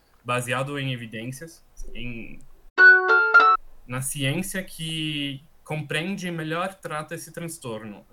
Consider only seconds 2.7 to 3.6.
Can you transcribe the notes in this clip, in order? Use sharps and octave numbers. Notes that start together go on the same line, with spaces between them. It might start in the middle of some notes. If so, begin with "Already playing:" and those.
F#4 F#6
A4 F6
F6
F#4 E6